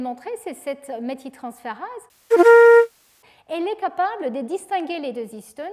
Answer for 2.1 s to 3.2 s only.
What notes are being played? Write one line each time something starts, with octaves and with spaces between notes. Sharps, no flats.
A#4
F4
A#4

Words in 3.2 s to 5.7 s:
Elle est capable de distinguer les deux histones